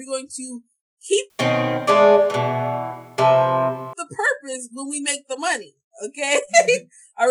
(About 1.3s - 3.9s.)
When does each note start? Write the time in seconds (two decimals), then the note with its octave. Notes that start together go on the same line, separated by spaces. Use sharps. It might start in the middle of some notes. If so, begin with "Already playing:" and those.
1.39 B2 D#3 C4 C#4
1.87 G#3 A3 G#4 D5
2.30 B2 E3
3.18 C3 F3 B4 E5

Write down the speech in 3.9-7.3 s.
the purpose when we make the money? Okay. Mm-hmm. are